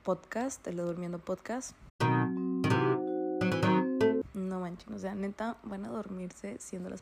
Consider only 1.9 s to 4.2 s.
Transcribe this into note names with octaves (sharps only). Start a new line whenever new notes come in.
B2 D#3 F#3 C4 F#4
F#3 C4 F#4
D#3
C3 E3 D#4 F#4 C5 F#5
D#4 F#4 C5 F#5
F#3 C4 F#4 C5
E3
D#3 F#3
C4 F#4 C5
A3